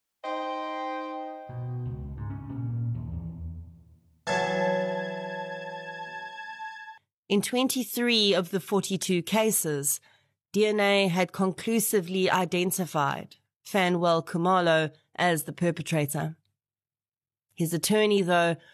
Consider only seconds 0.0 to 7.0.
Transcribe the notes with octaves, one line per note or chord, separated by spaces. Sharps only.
D#4 C5 D#5 G5
B2
C#2
G#2
C#4
A#2
D#2
E2
E3 F#3 A5 G#6